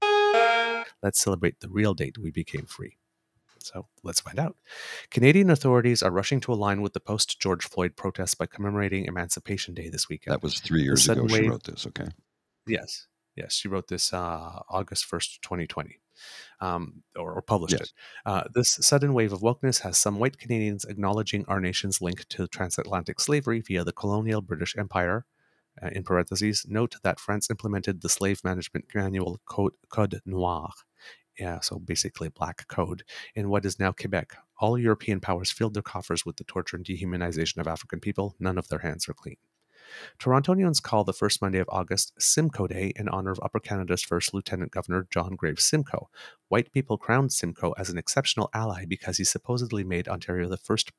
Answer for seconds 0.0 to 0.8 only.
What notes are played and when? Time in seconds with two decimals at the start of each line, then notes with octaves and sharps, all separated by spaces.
0.02 G#4
0.34 A#3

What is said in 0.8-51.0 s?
Let's celebrate the real date we became free. So let's find out. Canadian authorities are rushing to align with the post George Floyd protests by commemorating Emancipation Day this weekend. That was three years ago sudden she wrote this. Okay. Yes, yes, she wrote this uh, August first, twenty twenty, um, or, or published Yes. it. Uh, this sudden wave of wokeness has some white Canadians acknowledging our nation's link to transatlantic slavery via the colonial British Empire. Uh, in parentheses, note that France implemented the slave management manual Code, Code Noir. Yeah, so basically black code in what is now Quebec. All European powers filled their coffers with the torture and dehumanization of African people. None of their hands are clean. Torontonians call the first Monday of August Simcoe Day in honor of Upper Canada's first Lieutenant Governor John Graves Simcoe. White people crowned Simcoe as an exceptional ally because he supposedly made Ontario the first